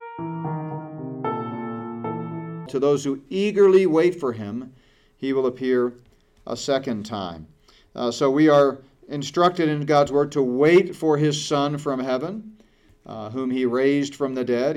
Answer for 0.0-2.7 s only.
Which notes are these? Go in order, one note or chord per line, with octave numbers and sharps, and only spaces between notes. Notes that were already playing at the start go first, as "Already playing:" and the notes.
Already playing: A#4
E3
D#3
D#3
C3
A#2 A4
A#2
A#2
E3 A4
E3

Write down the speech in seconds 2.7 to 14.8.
To those who eagerly wait for him, he will appear a second time. Uh, so we are instructed in God's word to wait for his Son from heaven, uh, whom he raised from the dead,